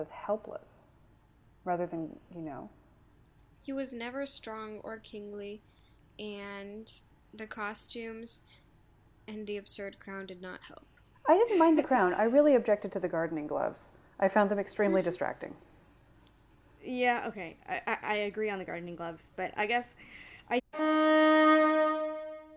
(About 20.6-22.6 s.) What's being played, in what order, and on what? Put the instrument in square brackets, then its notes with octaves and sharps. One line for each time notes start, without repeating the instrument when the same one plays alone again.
[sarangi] D#4